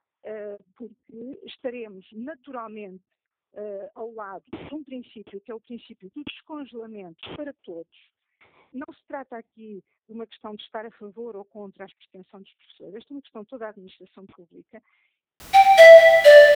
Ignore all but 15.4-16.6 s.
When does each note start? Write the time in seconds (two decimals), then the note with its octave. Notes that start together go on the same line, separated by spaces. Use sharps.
15.54 G5
15.78 E5
16.25 D5